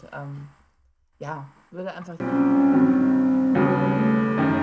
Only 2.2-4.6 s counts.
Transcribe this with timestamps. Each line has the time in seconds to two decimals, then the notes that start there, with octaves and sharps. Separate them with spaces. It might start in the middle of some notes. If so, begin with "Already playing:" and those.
Already playing: B1 A#2 G3 C4
2.31 C#4
2.72 G2 D#3 F#3 C4
3.55 D#2 C#3 F#3 G3 B3
3.96 A3
4.38 F#2 D#3 G3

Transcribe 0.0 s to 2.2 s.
ähm, ja, würde einfach